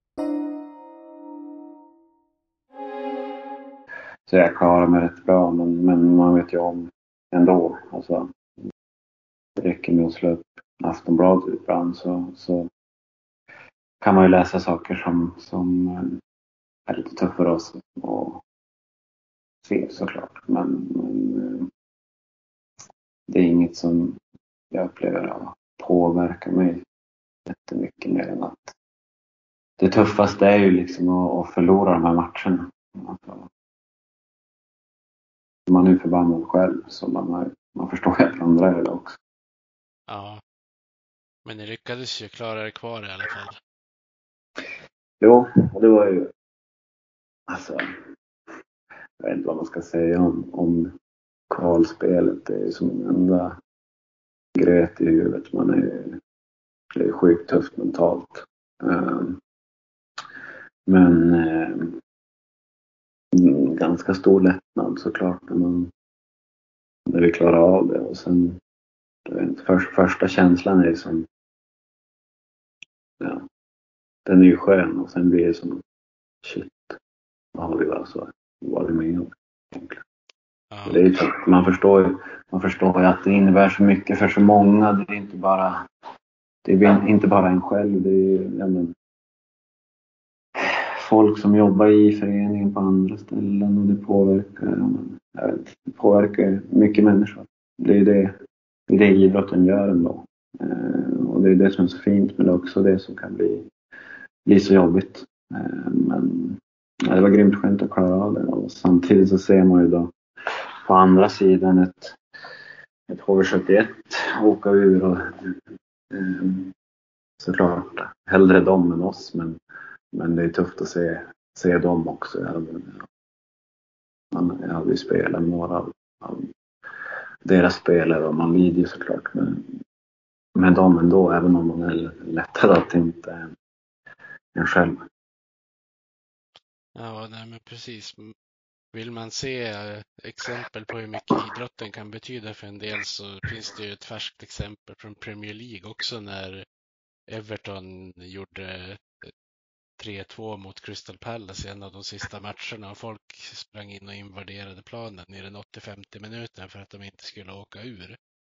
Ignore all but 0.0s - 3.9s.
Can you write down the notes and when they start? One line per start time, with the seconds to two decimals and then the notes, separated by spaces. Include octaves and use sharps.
0.18 D4 E4 C5 D#5 F#5 A#5
2.75 C4 C#4 G#4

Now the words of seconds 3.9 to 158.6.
Så jag klarar mig rätt bra men, men man vet ju om ändå. Alltså, det räcker med att slå upp Aftonbladet ibland så, så kan man ju läsa saker som, som eh, är lite tuffare att se såklart. Men, men eh, det är inget som jag upplever påverkar mig jättemycket mer än att det tuffaste är ju liksom att, att förlora de här matcherna. Alltså, man är förbannad själv så man, man förstår att andra är det också. Ja. Men ni lyckades ju klara er kvar i alla fall. Jo, och det var ju alltså jag vet inte vad man ska säga om, om kvalspelet. Det är ju som en enda gröt i huvudet. Man är, ju, det är sjukt tufft mentalt. Ehm, men ehm, ganska stor lättnad såklart när, man, när vi klarar av det. Och sen, för, första känslan är som, ja, den är ju skön och sen blir det som, shit, vad har vi alltså varit med om. Ja. Det är så, man, förstår ju, man förstår ju att det innebär så mycket för så många. Det är inte bara, det är inte bara en själv. Det är ju, ja, men, folk som jobbar i föreningen på andra ställen och det påverkar, jag vet, det påverkar mycket människor. Det är det, det, är det idrotten gör ändå. Eh, och det är det som är så fint men det är också det som kan bli, bli så jobbigt. Eh, men ja, det var grymt skönt att klara av det och samtidigt så ser man ju då på andra sidan ett, ett HV71 åka ur och eh, såklart hellre dem än oss men, men det är tufft att se, se dem också. Jag hade ju spelat några av, av deras spelare och man lider ju såklart med, med dem ändå även om man är lättare att inte än, än själv. Ja, nej men precis. Vill man se eh, exempel på hur mycket idrotten kan betyda för en del så finns det ju ett färskt exempel från Premier League också när Everton gjorde 3-2 mot Crystal Palace i en av de sista matcherna och folk sprang in och invaderade planen i den 85 minuten för att de inte skulle åka ur.